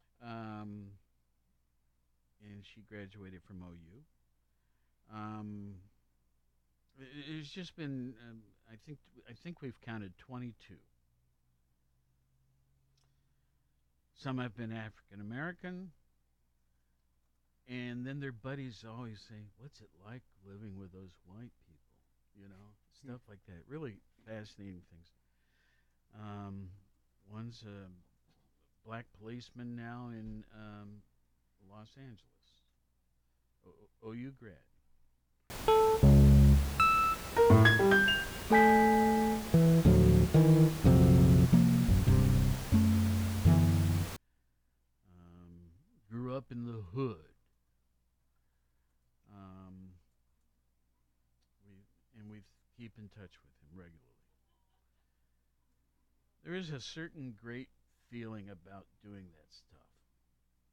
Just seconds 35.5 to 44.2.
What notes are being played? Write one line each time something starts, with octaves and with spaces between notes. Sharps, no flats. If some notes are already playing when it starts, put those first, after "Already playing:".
A4
C#2
E6
A#4
A2
G#6
G3
G6
F7
A3 A4 G#5 G6 B6
E3
D2 A2 F3 F#3
D#3 E3
A#1 F2 C3 F#3
C3 F3 A#3
E1 A1 F#2
D1 G2 C3
F#2 A3
F#2 D3 E3 B3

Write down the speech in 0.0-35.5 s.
um, and she graduated from OU. Um, it- it's just been. Um, I think. I think we've counted 22. Some have been African American, and then their buddies always say, "What's it like living with those white people?" You know, stuff like that. Really fascinating things. Um, one's a black policeman now in um, Los Angeles. O- OU grad.